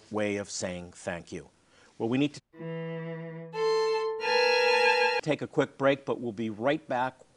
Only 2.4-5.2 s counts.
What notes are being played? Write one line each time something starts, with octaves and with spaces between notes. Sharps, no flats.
E3
A4 C6
A#4 B4 G#5 A5 F6